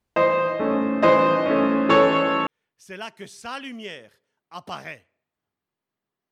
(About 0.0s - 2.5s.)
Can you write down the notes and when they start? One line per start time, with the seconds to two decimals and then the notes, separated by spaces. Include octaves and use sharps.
0.16 E3 C5 D#5
0.60 A3 C#4
1.02 E3 C5 D#5
1.46 A3 C#4
1.89 E3 A4 C#5